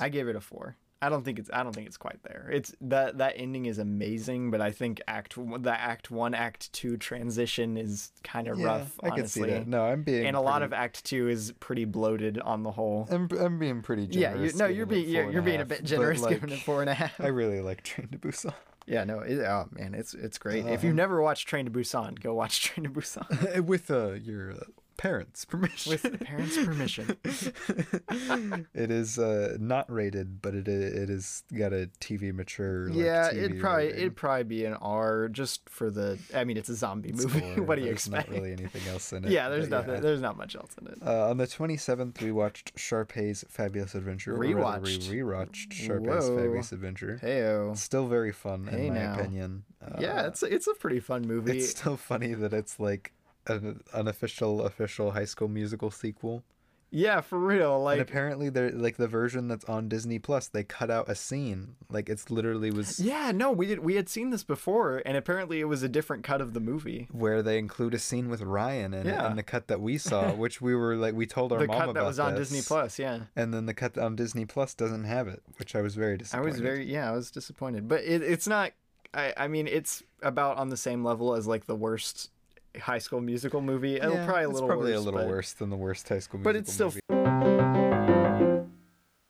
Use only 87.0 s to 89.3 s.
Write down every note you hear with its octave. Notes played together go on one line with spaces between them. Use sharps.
G3 C4
C3
G3 C4
C3
G3 C4
G#1
G2 F3 C4
G#1
F3 C4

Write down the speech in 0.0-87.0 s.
I gave it a four. I don't think it's. I don't think it's quite there. It's that that ending is amazing, but I think act the act one act two transition is kind of Yeah, rough. I can see that. No, I'm being and a lot of act two is pretty bloated on the whole. I'm, I'm being pretty Yeah, generous. you, no, you're being you're, you're being a bit generous like, giving it four and a half. I really like Train to Busan. Yeah, no, it, oh man, it's it's great. if you've never watched Train to Busan, go watch Train to Busan With uh, your uh, parents' permission. with parents' permission. it is uh, not rated, but it it is got a TV mature. Like, yeah, TV it'd probably rating. it'd probably be an R just for the. I mean, it's a zombie movie. Score. what do you There's expect? Not really anything else in it. yeah, there's nothing. There's not much else in it. Uh, on the 27th, we watched Sharpay's Fabulous Adventure. rather, we Rewatched. rewatched Sharpay's Whoa. Fabulous Adventure. Heyo. Still very fun, Hey in my opinion. Uh, yeah, it's it's a pretty fun movie. it's still funny that it's like an unofficial, official High School Musical sequel. yeah, for real. and Like, apparently, they're like the version that's on Disney Plus. They cut out a scene. Like it's literally was yeah, no, we did. We had seen this before, and apparently it was a different cut of the movie. where they include a scene with Ryan in, it in the cut that we saw, which we were like we told our The mom cut about that was on this, Disney Plus. Yeah, and then the cut on Disney Plus doesn't have it, which I was very disappointed. I was very yeah, I was disappointed. But it, it's not. I I mean, it's about on the same level as like the worst High School Musical movie. It'll Yeah, probably a little probably worse, a little but, worse than the worst High School Musical. But it's still movie.